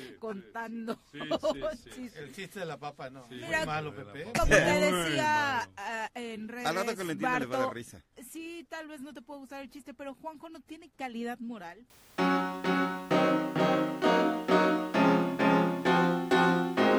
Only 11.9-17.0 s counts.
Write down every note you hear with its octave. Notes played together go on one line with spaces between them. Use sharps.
F#3 C#4 F#4
F#3 C#4 F#4
D#3 F#3 C4 D#4
D#3 F#3 C4 D#4
F#3 A#3 D#4 F#4
F#3 A#3 D#4 F#4
C3 F3 G#3 C#4
C3 F3 G#3 C#4
F3 C4 F#4
F3 C4 F#4
A#2 G#3 C4 D#4 F#4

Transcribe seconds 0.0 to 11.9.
contando chistes. El chiste de la papa, no, muy malo Pepe. Como te decía uh, en redes, que le Barto, risa. sí, tal vez no te puede gustar el chiste, pero Juanjo no tiene calidad moral